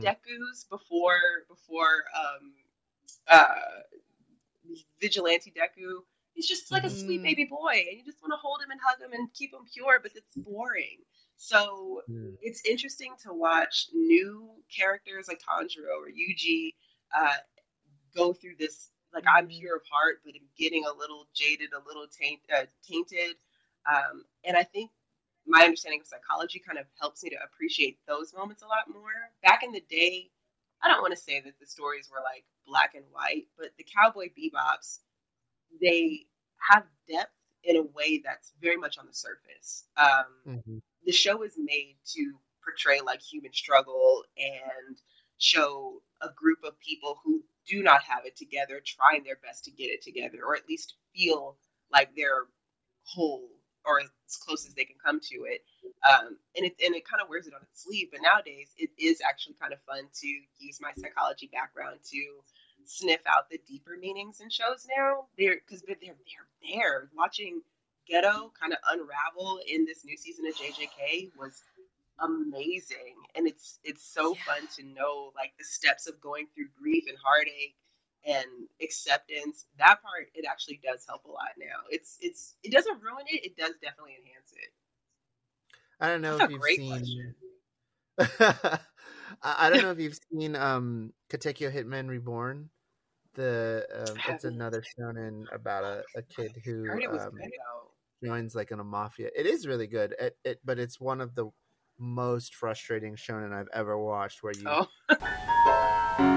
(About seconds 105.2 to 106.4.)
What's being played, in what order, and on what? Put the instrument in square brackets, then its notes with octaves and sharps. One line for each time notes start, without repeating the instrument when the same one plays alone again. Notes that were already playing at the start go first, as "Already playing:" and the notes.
[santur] F#5 [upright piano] G#5 F#6 A6
[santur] A#5 [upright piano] G#6
[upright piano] A4 C5 E5
[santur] F#5
[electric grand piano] F#2 C#3 F#4